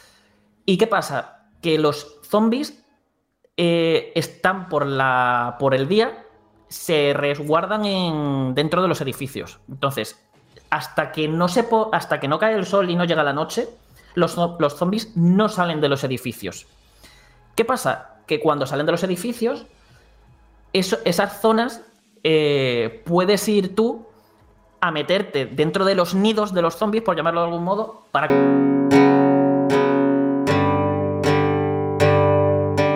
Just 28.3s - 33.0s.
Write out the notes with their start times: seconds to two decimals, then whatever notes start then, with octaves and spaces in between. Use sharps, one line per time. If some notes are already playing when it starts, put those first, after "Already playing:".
Already playing: C#3 F#3 B3
28.91 C#3 F#3 B3
29.70 C#3 F#3 B3
30.47 G2 D3 G3
31.23 G2 D3 G3
32.00 G2 D3 G3
32.77 D3 G3